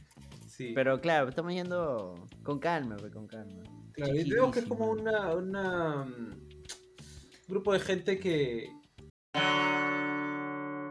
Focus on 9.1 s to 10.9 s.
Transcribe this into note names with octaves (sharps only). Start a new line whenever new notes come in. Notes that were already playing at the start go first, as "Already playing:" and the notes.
D3 F#3